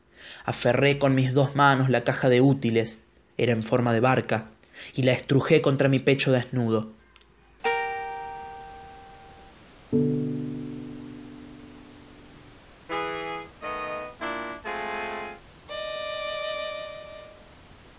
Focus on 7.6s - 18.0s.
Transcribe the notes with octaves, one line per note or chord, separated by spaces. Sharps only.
G4 A#4 A#5
B2 D3 A4
E3 G#4
D#3 A3 B3 D#5
A#2 A#3 D4 E4
G#3 A3 C4 F4 G#5
D5 D#5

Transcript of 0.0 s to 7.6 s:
Aferré con mis dos manos la caja de útiles, era en forma de barca, y la estrujé contra mi pecho desnudo.